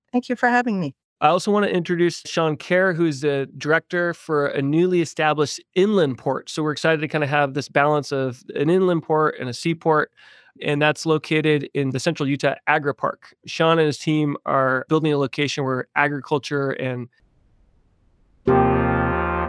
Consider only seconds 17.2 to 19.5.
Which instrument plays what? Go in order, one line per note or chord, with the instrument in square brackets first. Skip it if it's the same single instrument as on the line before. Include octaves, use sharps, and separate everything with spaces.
[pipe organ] D#2 F3 F4 [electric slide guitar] C3 A#3 [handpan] G4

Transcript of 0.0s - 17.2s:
Thank you for having me. I also want to introduce Shaun Kjar, who's the director for a newly established inland port. So we're excited to kind of have this balance of an inland port and a seaport and that's located in the Central Utah Agri Park. Shaun and his team are building a location where agriculture and